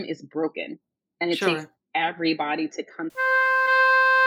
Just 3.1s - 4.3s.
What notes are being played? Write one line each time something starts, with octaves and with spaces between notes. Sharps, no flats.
C5
C5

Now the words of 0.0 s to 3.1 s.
is broken and it sure. takes everybody to come